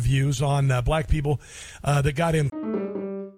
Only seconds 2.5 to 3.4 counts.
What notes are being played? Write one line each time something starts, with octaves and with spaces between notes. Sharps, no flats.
D#4
A3
G3
G#3
G3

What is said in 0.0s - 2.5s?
views on uh, black people uh, that got him